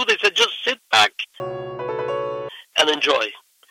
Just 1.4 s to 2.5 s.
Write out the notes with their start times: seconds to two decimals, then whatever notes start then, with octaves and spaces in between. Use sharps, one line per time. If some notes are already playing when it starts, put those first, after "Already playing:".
Already playing: C#2 B2 C#5
1.79 B4
1.88 A4
1.99 B4
2.08 C#5